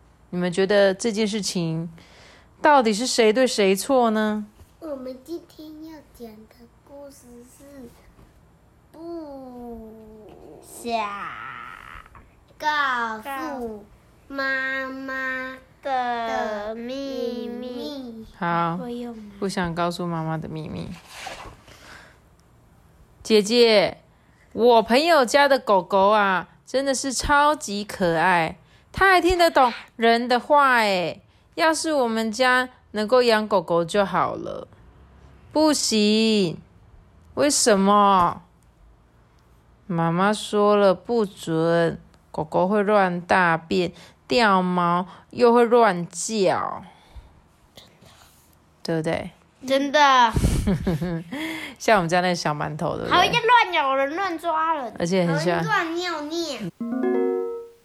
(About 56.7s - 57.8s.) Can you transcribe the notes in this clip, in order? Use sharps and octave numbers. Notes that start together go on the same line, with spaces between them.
A#3
C4
F#4
A#4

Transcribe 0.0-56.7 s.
你们觉得这件事情到底是谁对谁错呢？我们今天要讲的故事是不。想告诉妈妈的秘密。好，不想告诉妈妈的秘密。姐姐，我朋友家的狗狗啊，真的是超级可爱，它还听得懂人的话哎。要是我们家能够养狗狗就好了。不行，为什么？妈妈说了不准，狗狗会乱大便、掉毛，又会乱叫，对不对？真的。像我们家那个小馒头的，还会乱咬人、乱抓人，而且很喜欢乱尿尿。